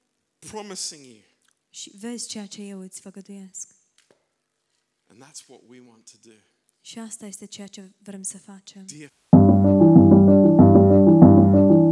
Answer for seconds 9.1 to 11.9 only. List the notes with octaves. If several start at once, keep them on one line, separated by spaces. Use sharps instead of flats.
G2
G3
D4
E3
G2
G3
D4
E3
G2
G3
D4
E3
G2
G3
D4
E3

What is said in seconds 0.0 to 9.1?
promising you. și vezi ceea ce eu îți făgăduiesc. And that's what we want to do. Și asta este ceea ce vrem să facem. Dear